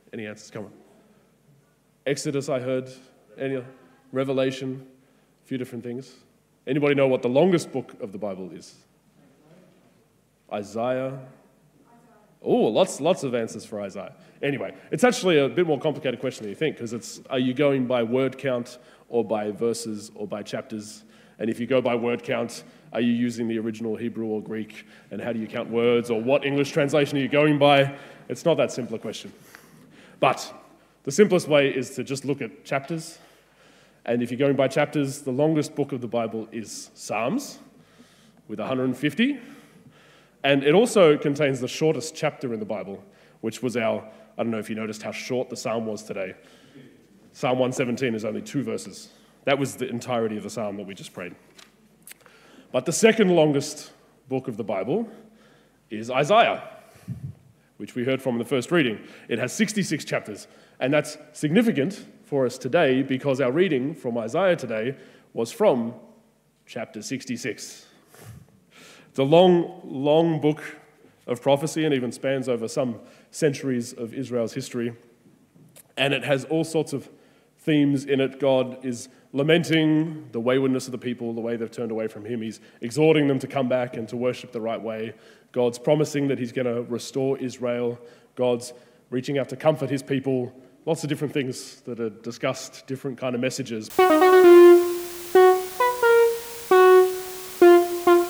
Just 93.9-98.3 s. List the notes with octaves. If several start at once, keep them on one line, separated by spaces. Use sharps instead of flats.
F#4
D#4
F#4
F#4
F4
F#4
B4
A#4
F#4
F4
F4